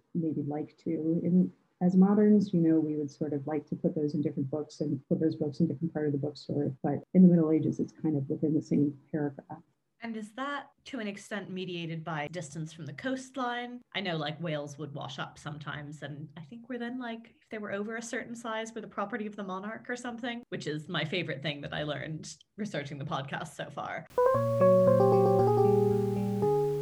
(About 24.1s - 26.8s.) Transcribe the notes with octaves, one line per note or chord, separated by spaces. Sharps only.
B4
C5
A#2 C#5
F#3 C#5
A#2 C5
G4
F#3 G4
G4
A#2 G4
G#4
G4
G3
A#2
G3
D3 G#4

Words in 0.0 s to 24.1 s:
maybe like to. In, as moderns, you know, we would sort of like to put those in different books and put those books in different part of the bookstore. But in the Middle Ages, it's kind of within the same paragraph. And is that to an extent mediated by distance from the coastline? I know like whales would wash up sometimes, and I think we're then like, if they were over a certain size, were the property of the monarch or something, which is my favorite thing that I learned researching the podcast so far.